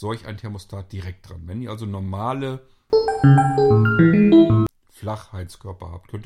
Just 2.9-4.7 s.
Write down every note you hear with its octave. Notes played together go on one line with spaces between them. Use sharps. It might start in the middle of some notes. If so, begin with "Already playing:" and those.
A4
G5
C#3
G5
G#4
A2
F6
E3
G#3
E4
A2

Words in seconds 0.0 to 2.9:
solch ein Thermostat direkt dran. Wenn ihr also normale